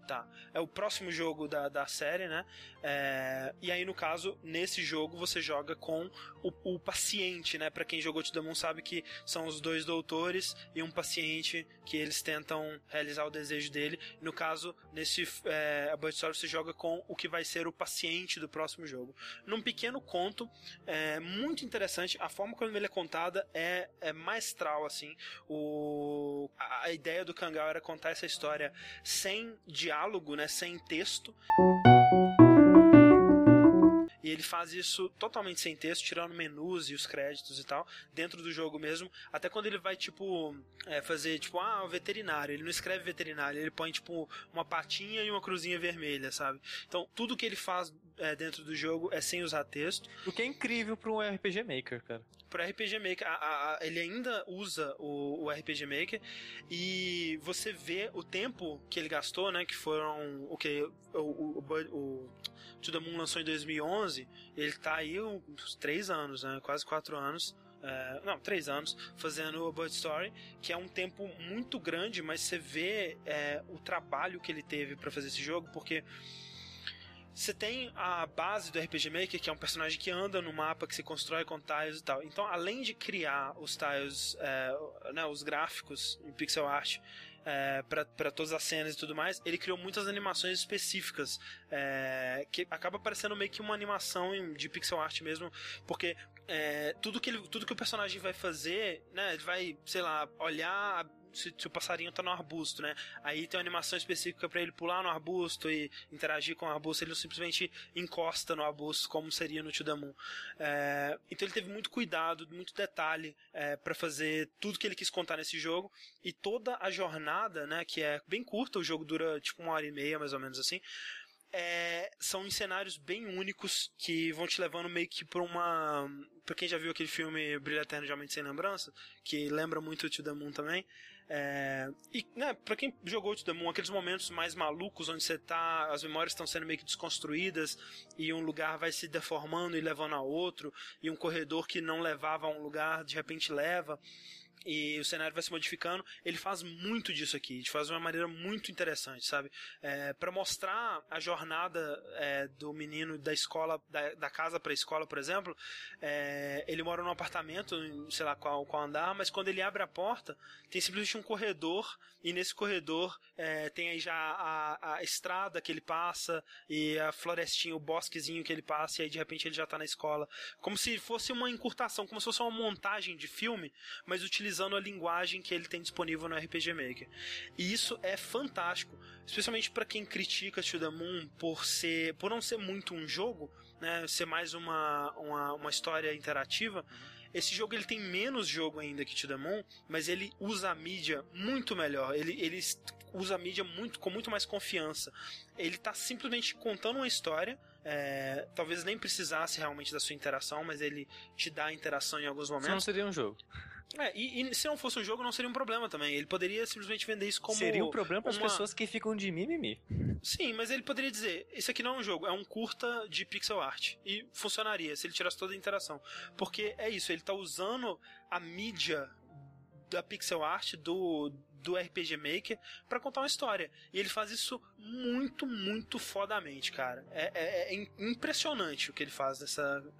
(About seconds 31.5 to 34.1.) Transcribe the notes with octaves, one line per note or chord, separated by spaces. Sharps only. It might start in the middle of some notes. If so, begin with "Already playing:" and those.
Already playing: A5
F#3
B2 F#5
F#3
B2 E4
D4
F#3
E4
B2 D4
F#4
F#3
D4
B2 D4
E4
F#3
E4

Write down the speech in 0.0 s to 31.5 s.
Tá. É o próximo jogo da, da série, né? É, e aí, no caso, nesse jogo você joga com o, o paciente, né? Pra quem jogou Moon sabe que são os dois doutores e um paciente que eles tentam realizar o desejo dele. No caso, nesse é, a Story você joga com o que vai ser o paciente do próximo jogo. Num pequeno conto, é muito interessante. A forma como ele é contada é, é maestral, assim. O, a, a ideia do Kangal era contar essa história sem diálogo, né? Sem texto.